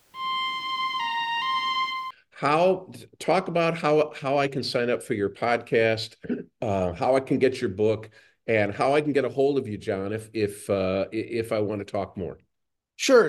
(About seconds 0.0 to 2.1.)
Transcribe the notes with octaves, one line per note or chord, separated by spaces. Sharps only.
C6
A#5
C6